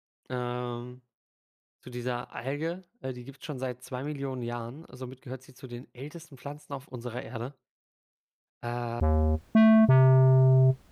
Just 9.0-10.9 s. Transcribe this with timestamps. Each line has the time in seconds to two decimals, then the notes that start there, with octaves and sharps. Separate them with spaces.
9.01 D#2
9.55 A3
9.89 C3